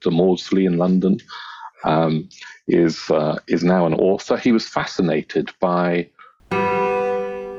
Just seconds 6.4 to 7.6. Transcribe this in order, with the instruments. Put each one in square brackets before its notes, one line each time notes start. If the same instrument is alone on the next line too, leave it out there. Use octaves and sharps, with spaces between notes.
[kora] G3 [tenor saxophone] B3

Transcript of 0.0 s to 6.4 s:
the Maudsley in London, um, is uh, is now an author. He was fascinated by